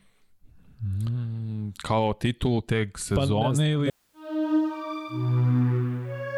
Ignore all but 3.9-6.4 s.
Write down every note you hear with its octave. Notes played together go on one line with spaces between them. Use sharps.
D#4
D6
B2
C#5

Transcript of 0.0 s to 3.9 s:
Mm, kao titulu te Pa, sezone ne znam, ili...